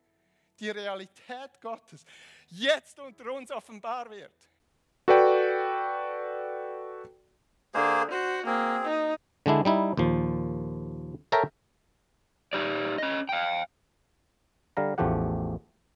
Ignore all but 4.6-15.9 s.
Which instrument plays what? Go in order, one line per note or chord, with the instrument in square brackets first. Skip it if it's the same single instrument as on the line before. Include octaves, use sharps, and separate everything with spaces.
[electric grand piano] F#4 A4 B4 D5 G5
[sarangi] D3 [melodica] A#3 G#4 C5
[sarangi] F#4 [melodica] C5
[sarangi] A#3 [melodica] C4 G#4
[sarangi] D#4
[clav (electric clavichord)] D3 G#3 D4 E4
G3 D#4 E4
D#2 A#2 F3
A4 A#4 C#5 E5 G5 A#5
[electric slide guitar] D#4 G4 D5
C#4 D#5
F5 G5
[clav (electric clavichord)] D3 G3 F5 A#5
A1 E2 F3 A3 G4 F#5